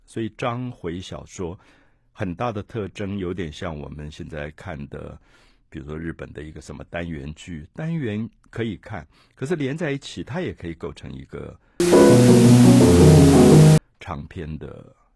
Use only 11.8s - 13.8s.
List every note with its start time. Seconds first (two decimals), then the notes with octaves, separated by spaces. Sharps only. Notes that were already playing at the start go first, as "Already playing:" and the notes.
Already playing: F3
11.92 G#3 C#4 F4 B4
12.09 B2
12.27 F#3 A#3
12.45 B2
12.63 F#3 C#4
12.80 F2
12.98 D#3 F#3
13.16 C#3
13.33 G#3 B3 F#4
13.51 D#3